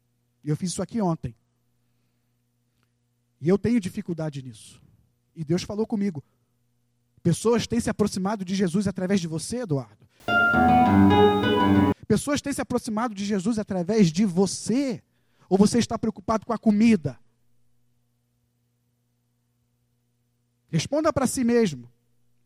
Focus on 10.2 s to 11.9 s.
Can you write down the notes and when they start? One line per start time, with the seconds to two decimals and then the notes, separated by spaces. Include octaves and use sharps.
10.28 F5
10.53 E2
10.68 B3
10.86 G2
11.10 G#4
11.43 B4
11.60 G2
11.75 C#3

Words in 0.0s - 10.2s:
E eu fiz isso aqui ontem. E eu tenho dificuldade nisso. E Deus falou comigo. Pessoas têm se aproximado de Jesus através de você, Eduardo.